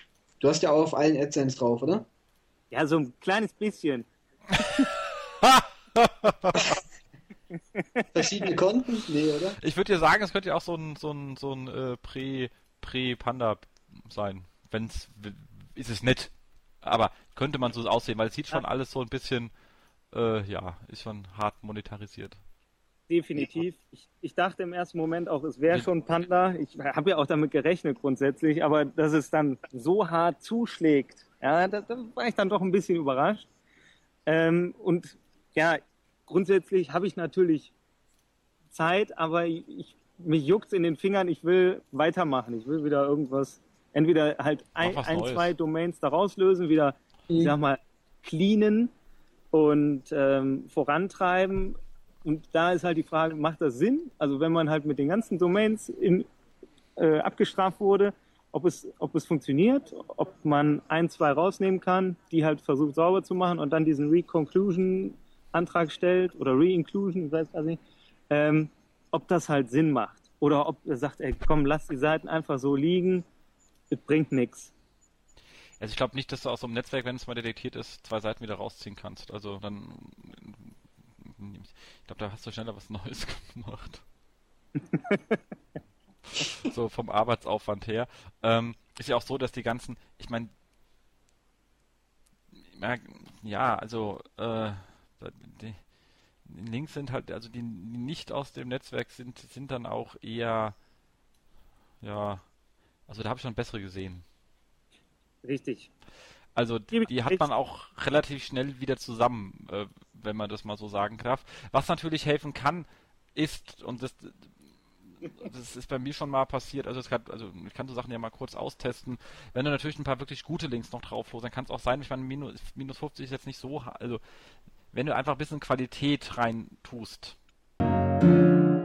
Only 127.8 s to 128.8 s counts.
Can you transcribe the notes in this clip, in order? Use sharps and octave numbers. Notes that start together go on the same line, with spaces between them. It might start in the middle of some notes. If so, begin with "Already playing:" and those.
Already playing: F#2 C#3 F#3 A#3 D#4
D3 F3 G#3 C#4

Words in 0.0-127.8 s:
Du hast ja auch auf allen AdSense drauf, oder? Ja, so ein kleines bisschen. Verschiedene Konten? Nee, oder? Ich würde dir sagen, es könnte ja auch so ein, so ein, so ein äh, Prä-Panda sein. Wenn's, ist es nett. Aber könnte man so aussehen, weil es sieht schon alles so ein bisschen, äh, ja, ist schon hart monetarisiert definitiv. Ich, ich dachte im ersten Moment auch, es wäre schon Panda. Ich habe ja auch damit gerechnet grundsätzlich, aber dass es dann so hart zuschlägt, ja, da, da war ich dann doch ein bisschen überrascht. Ähm, und ja, grundsätzlich habe ich natürlich Zeit, aber ich, mich juckt's in den Fingern, ich will weitermachen. Ich will wieder irgendwas, entweder halt ein, ein zwei Domains daraus lösen, wieder, mhm. ich sag mal, cleanen und ähm, vorantreiben und da ist halt die Frage, macht das Sinn? Also wenn man halt mit den ganzen Domains in, äh, abgestraft wurde, ob es, ob es funktioniert, ob man ein, zwei rausnehmen kann, die halt versucht sauber zu machen und dann diesen Reconclusion-Antrag stellt oder Re-Inclusion, ich weiß gar nicht, ähm, ob das halt Sinn macht. Oder ob er sagt, ey, komm, lass die Seiten einfach so liegen, es bringt nichts. Also ich glaube nicht, dass du aus so einem Netzwerk, wenn es mal detektiert ist, zwei Seiten wieder rausziehen kannst. Also dann, ich glaube, da hast du schneller was Neues gemacht. so vom Arbeitsaufwand her. Ähm, ist ja auch so, dass die ganzen, ich meine, ja, also äh, die Links sind halt, also die nicht aus dem Netzwerk sind, sind dann auch eher, ja, also da habe ich schon bessere gesehen. Richtig. Also die hat man auch relativ schnell wieder zusammen, äh, wenn man das mal so sagen darf. Was natürlich helfen kann, ist, und das, das ist bei mir schon mal passiert, also, es kann, also ich kann so Sachen ja mal kurz austesten. Wenn du natürlich ein paar wirklich gute Links noch drauf holst, dann kann es auch sein, ich meine, minus, minus 50 ist jetzt nicht so, also wenn du einfach ein bisschen Qualität rein tust,